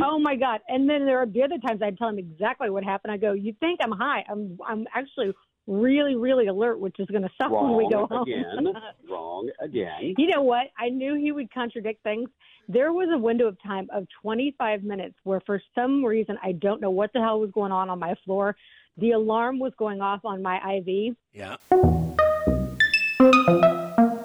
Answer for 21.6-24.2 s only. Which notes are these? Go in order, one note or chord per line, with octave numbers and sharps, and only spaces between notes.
F#4
E2
D#5
C2
A6
E7
C4
D#6
F3
E5
A#3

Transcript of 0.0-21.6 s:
Oh my God! And then there are the other times I'd tell him exactly what happened. I go, "You think I'm high? I'm I'm actually really really alert, which is going to suck when we go home." again. Wrong again. you know what? I knew he would contradict things. There was a window of time of 25 minutes where, for some reason, I don't know what the hell was going on on my floor. The alarm was going off on my IV, Yeah.